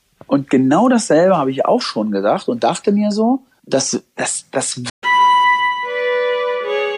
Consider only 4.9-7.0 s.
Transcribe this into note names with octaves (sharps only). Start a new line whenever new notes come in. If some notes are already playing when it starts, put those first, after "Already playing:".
B5
B4 D5
G#4 C#5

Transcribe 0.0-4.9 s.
Und genau dasselbe habe ich auch schon gedacht und dachte mir so, das, das, das